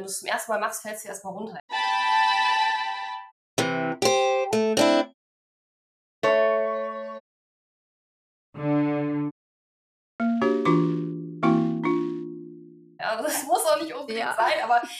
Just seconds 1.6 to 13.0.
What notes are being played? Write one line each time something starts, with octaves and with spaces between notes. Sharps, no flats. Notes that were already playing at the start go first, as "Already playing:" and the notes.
G5 A5 B5
C3 E3
G4 C5
A3
C4 D4 E4
A3 C#5
D3
A#3
D4 F#4 G4 C#5
E3 D4 F4 F#4 D6
E3 A#3 C4 E4 F#4 G5
D4 F4